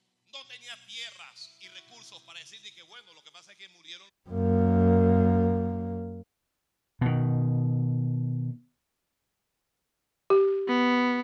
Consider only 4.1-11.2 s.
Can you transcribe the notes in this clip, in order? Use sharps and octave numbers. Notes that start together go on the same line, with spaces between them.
F#2 A#3
B2 D#3
G4
B3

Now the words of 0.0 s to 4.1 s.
no tenía tierras y recursos para decirle que bueno, lo que pasa es que murieron